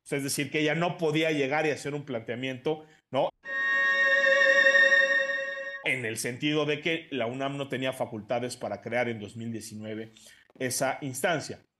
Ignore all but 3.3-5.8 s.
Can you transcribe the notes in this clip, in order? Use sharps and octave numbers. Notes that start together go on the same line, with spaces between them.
C#5 A#6